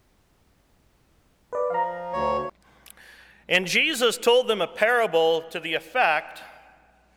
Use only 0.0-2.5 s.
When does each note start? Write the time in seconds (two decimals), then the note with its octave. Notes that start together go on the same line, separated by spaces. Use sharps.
1.53 B4 D5
1.70 F3 F5 A#5
2.13 D2 C#5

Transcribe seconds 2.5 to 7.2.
And Jesus told them a parable to the effect